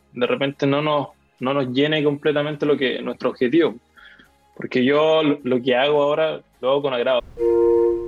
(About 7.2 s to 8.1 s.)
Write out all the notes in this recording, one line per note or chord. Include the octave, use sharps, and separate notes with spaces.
F4 A#4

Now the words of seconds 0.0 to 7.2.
de repente no nos, no nos llene completamente lo que nuestro objetivo. Porque yo lo que hago ahora lo hago con agrado.